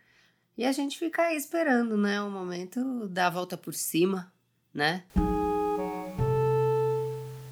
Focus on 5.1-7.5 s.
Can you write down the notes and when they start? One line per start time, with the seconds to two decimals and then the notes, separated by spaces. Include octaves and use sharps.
5.16 F3 D#4 G#4
5.78 F#3
6.18 C3 A4